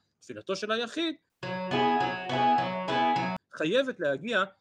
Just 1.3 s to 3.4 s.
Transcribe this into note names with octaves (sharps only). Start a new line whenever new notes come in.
F#3
B3 E4 G#4
F#3
B3 E4 G#4
F#3
B3 E4 G#4
F#3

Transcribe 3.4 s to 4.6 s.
חייבת להגיע